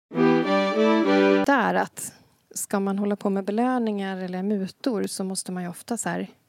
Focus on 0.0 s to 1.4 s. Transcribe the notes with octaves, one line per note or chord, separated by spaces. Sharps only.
E3 B3 G4
G3 D4 G4 D5
A3 E4 A4 D5
G3 D4 G4 B4 D5